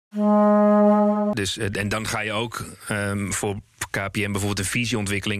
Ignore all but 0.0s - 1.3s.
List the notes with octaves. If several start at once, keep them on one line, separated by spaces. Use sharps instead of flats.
G#3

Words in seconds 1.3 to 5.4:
Dus, uh, en dan ga je ook um, voor KPM bijvoorbeeld een visieontwikkeling.